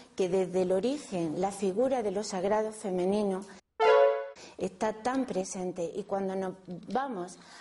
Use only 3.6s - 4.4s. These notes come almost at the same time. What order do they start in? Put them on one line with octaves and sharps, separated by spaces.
A4 F5 B4 C#5